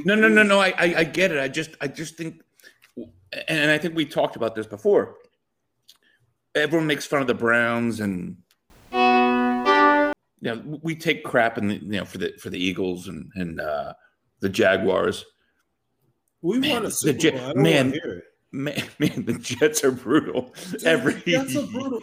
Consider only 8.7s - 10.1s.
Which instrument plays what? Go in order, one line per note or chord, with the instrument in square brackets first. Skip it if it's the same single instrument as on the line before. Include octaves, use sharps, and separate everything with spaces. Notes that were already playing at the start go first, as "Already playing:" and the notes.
[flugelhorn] B3 [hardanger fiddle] F#4
[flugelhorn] D4 [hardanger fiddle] G4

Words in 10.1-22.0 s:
you know, we take crap in the, you know, for the for the Eagles and and uh, the Jaguars. We Man, won a the Super Bowl. Man, want to hear it. Man, man, the Jets are brutal. Every That's a brutal.